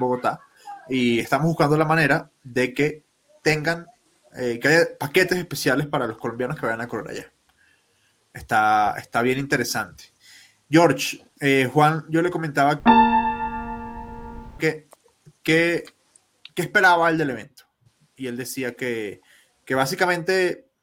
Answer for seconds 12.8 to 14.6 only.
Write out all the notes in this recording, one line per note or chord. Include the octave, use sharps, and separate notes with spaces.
A#3 A5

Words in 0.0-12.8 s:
Bogotá, y estamos buscando la manera de que tengan, eh, que haya paquetes especiales para los colombianos que vayan a correr allá. Está, está bien interesante. George, eh, Juan, yo le comentaba